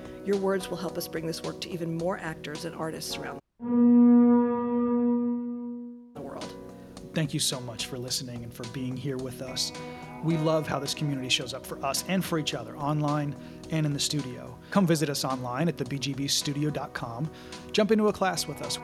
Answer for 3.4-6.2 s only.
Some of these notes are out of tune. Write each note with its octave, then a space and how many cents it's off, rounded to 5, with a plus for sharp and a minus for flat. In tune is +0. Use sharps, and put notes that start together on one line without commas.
B3 -45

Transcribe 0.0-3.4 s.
Your words will help us bring this work to even more actors and artists around